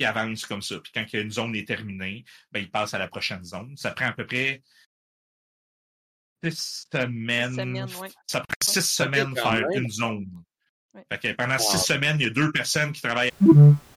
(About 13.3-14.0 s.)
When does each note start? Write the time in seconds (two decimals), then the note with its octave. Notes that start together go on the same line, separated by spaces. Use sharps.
13.41 G3
13.47 E4
13.53 D3